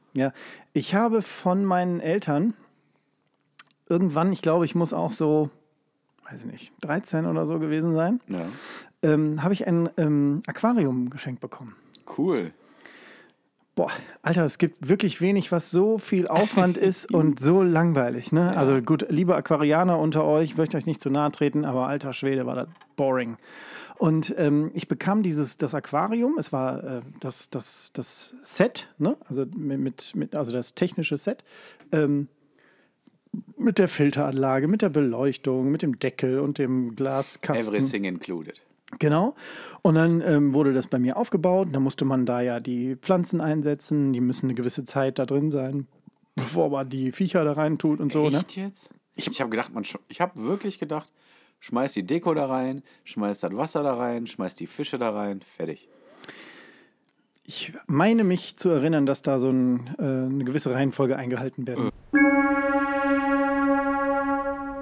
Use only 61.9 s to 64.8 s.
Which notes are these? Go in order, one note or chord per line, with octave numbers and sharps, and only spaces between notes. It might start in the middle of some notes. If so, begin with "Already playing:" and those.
C#4 D4 G#6 C#7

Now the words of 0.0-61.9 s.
Äh? Ja, ich habe von meinen Eltern irgendwann, ich glaube, ich muss auch so, weiß ich nicht, 13 oder so gewesen sein, Ja. ähm, habe ich ein ähm, Aquarium geschenkt bekommen. Cool. Boah, Alter, es gibt wirklich wenig, was so viel Aufwand ist und so langweilig. Ne? Also gut, liebe Aquarianer unter euch, ich möchte euch nicht zu nahe treten, aber alter Schwede war das boring. Und ähm, ich bekam dieses das Aquarium, es war äh, das, das, das Set, ne? also, mit, mit, also das technische Set, ähm, mit der Filteranlage, mit der Beleuchtung, mit dem Deckel und dem Glaskasten. Everything included. Genau. Und dann ähm, wurde das bei mir aufgebaut. Da musste man da ja die Pflanzen einsetzen. Die müssen eine gewisse Zeit da drin sein, bevor man die Viecher da rein tut und so. Ne? Echt jetzt? Ich, ich habe gedacht, man, ich habe wirklich gedacht, schmeiß die Deko da rein, schmeiß das Wasser da rein, schmeiß die Fische da rein, fertig. Ich meine mich zu erinnern, dass da so ein, äh, eine gewisse Reihenfolge eingehalten werden